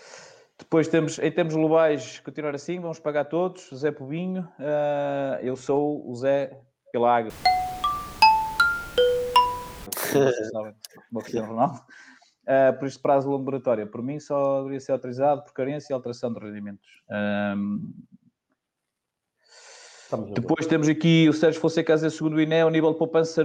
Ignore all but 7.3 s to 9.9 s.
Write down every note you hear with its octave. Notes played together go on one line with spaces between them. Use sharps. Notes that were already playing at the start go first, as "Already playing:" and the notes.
F#5
D6
A5
F6
B4
B5